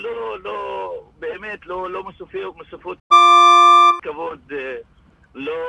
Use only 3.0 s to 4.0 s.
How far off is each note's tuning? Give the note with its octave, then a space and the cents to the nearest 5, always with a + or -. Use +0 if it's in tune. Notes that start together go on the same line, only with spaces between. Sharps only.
F4 +0 D6 +10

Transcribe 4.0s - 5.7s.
כבוד, אה, לא,